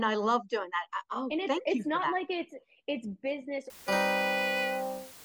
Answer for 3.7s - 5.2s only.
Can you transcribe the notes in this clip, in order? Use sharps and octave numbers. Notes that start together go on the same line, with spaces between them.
G3 C4 D#4 B4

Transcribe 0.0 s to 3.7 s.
I love doing that. Oh, and it's it's not like it's it's business